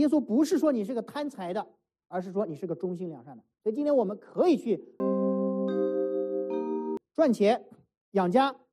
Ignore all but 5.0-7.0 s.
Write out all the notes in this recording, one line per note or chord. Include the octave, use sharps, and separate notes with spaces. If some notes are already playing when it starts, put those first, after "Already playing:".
Already playing: G3 C4 G4 C5 D#5
D#4 G4 C5 F5
A#3 D#4 G4 A#4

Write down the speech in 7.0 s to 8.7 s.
赚钱、养家、